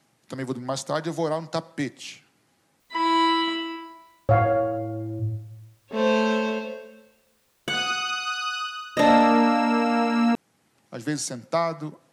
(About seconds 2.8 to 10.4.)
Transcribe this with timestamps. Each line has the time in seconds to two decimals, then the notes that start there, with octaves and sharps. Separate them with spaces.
2.92 E4 B5
4.29 A2 C#5 F5
5.92 A3 C5 C#5
7.68 F#5 D#6 F#6
8.97 A#3 D4 D#5 E6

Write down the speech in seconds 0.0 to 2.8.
também vou dormir mais tarde, eu vou orar no tapete.